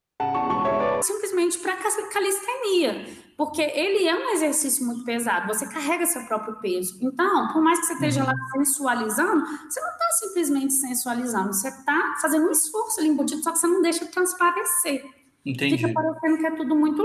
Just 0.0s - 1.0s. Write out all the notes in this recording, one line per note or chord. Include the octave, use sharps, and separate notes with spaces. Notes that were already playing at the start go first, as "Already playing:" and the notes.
C#3 F#5 A5
E2 A5 C#6
E1 A5 C#6
E2 C#5 E5
B4 D5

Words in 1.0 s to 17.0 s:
simplesmente para calistenia, porque ele é um exercício muito pesado, você carrega seu próprio peso. Então, por mais que você esteja lá uhum. sensualizando, você não está simplesmente sensualizando, você está fazendo um esforço ali embutido, só que você não deixa transparecer. Entendi. Fica parecendo que é tudo muito